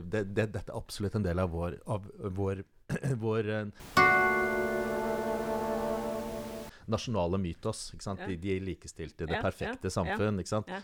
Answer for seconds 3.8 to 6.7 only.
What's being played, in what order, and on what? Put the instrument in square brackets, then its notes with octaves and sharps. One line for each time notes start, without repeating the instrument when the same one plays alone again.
[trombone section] A#2 D3 A3 [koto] F#4 [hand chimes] D6 F#6 C7